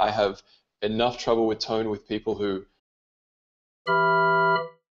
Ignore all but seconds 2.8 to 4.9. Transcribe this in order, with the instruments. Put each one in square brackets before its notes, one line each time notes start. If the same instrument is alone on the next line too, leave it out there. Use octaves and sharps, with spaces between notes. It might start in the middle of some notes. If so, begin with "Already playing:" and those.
[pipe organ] E3 G4 E5 B5 F6